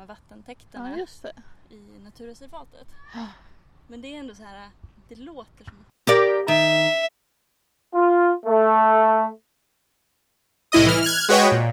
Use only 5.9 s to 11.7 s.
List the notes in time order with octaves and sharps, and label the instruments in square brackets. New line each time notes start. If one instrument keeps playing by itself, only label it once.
[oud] G4 A#4 D5
[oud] D#3 [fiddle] E5
[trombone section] F4
A3
[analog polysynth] C2 A2 E4 D#5 D#6
E3 F6
F6 F#6 G#6
G#3 F#4 B4 C#5 D#5 G5
A#2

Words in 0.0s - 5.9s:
här vattentäkterna ja i naturreservatet. Ja. Men det är ändå så här, det låter som att